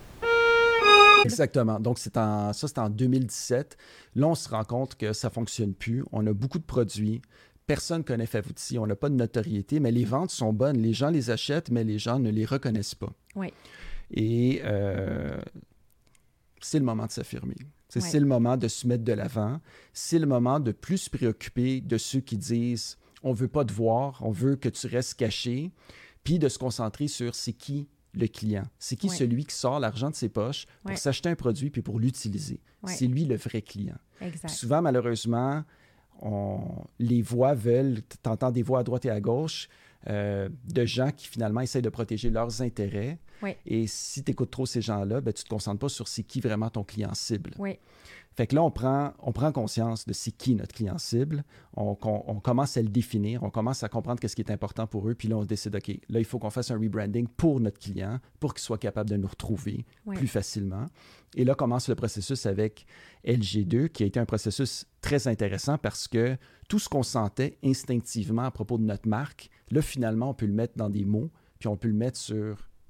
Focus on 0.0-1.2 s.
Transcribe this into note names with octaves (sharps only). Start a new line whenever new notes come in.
A#4
G#4 D#6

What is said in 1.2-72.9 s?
Exactement. Donc, c'est en, ça, c'est en 2017. Là, on se rend compte que ça fonctionne plus. On a beaucoup de produits. Personne connaît Favouti. On n'a pas de notoriété, mais les ventes sont bonnes. Les gens les achètent, mais les gens ne les reconnaissent pas. Oui. Et euh, c'est le moment de s'affirmer. C'est Ouais. le moment de se mettre de l'avant. C'est le moment de plus se préoccuper de ceux qui disent on veut pas te voir, on veut que tu restes caché, puis de se concentrer sur c'est qui le client. C'est qui Ouais. celui qui sort l'argent de ses poches pour Ouais. s'acheter un produit puis pour l'utiliser. C'est lui le vrai client. Exact. Souvent, malheureusement, on- les voix veulent, t'entends des voix à droite et à gauche euh, de gens qui finalement essayent de protéger leurs intérêts, Et si tu écoutes trop ces gens-là, ben, tu te concentres pas sur c'est qui vraiment ton client cible. Oui. Fait que là, on prend, on prend conscience de c'est qui notre client cible, on, commence à le définir, on commence à comprendre qu'est-ce qui est important pour eux, puis là, on se décide, OK, là, il faut qu'on fasse un rebranding pour notre client, pour qu'il soit capable de nous retrouver plus facilement. Et là commence le processus avec LG2, qui a été un processus très intéressant parce que tout ce qu'on sentait instinctivement à propos de notre marque, là, finalement, on peut le mettre dans des mots, puis on peut le mettre sur